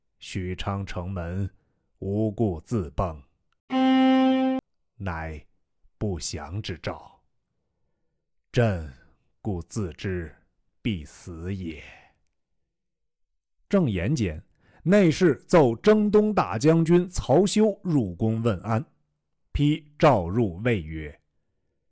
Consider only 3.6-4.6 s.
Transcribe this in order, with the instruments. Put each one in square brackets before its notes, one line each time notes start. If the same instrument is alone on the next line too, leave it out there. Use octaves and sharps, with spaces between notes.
[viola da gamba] C4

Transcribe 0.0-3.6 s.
许昌城门无故自崩，